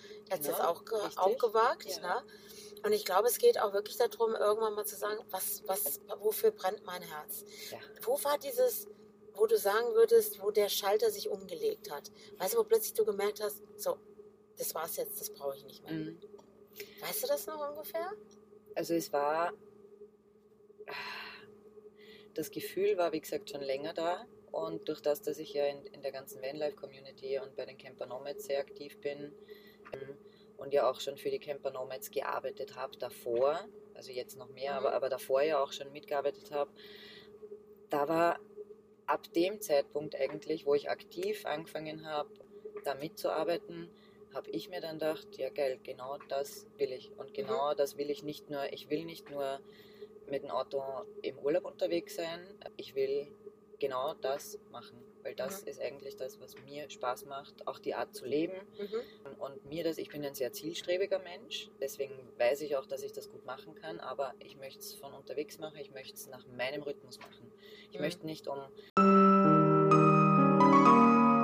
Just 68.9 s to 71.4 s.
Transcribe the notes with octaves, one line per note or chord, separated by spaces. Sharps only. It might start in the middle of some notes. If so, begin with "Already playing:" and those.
G3 E6
D#3
D#3 D#6
C#4
B5
C#6
A#3 D#6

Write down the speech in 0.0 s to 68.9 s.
Der hat es jetzt auch, auch gewagt. Ne? Und ich glaube, es geht auch wirklich darum, irgendwann mal zu sagen, was, was, wofür brennt mein Herz? Wo war dieses wo du sagen würdest, wo der Schalter sich umgelegt hat? Weißt du, wo plötzlich du gemerkt hast, so, das war's jetzt, das brauche ich nicht mehr. Mhm. Weißt du das noch ungefähr? Also es war, das Gefühl war, wie gesagt, schon länger da. Und durch das, dass ich ja in, in der ganzen Vanlife-Community und bei den Camper Nomads sehr aktiv bin ähm, und ja auch schon für die Camper Nomads gearbeitet habe davor, also jetzt noch mehr, mhm. aber, aber davor ja auch schon mitgearbeitet habe, da war ab dem Zeitpunkt eigentlich, wo ich aktiv angefangen habe, da mitzuarbeiten, habe ich mir dann gedacht, ja geil, genau das will ich. Und genau mhm. das will ich nicht nur, ich will nicht nur mit dem Auto im Urlaub unterwegs sein, ich will genau das machen weil das mhm. ist eigentlich das, was mir Spaß macht, auch die Art zu leben. Mhm. Und mir das, ich bin ein sehr zielstrebiger Mensch, deswegen weiß ich auch, dass ich das gut machen kann, aber ich möchte es von unterwegs machen, ich möchte es nach meinem Rhythmus machen. Ich mhm. möchte nicht um